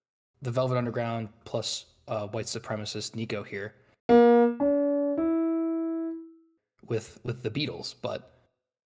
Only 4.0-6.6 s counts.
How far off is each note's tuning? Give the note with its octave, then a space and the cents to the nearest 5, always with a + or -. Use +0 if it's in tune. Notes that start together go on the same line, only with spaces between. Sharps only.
A#3 +30
D4 -45
E4 -10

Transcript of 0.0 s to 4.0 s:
the Velvet Underground plus uh, white supremacist Nico here